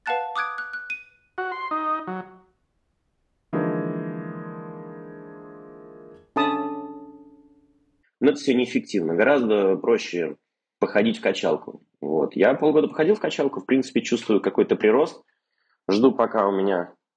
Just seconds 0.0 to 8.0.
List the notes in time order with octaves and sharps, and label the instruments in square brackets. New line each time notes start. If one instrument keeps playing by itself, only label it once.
[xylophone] B4 F5 F#5 A5 F#6 A6
D6 D#6 F#6 G#6 D7
F#6
F#6
D#7
[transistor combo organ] F#4
C6
D#4
F#3
[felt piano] D3 E3 F3 G#3 A#3 D#4
[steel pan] C#4 D4 A4 A5 B5 D#6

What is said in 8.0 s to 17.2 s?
Но это все неэффективно. Гораздо проще походить в качалку. Вот. Я полгода походил в качалку, в принципе, чувствую какой-то прирост. Жду, пока у меня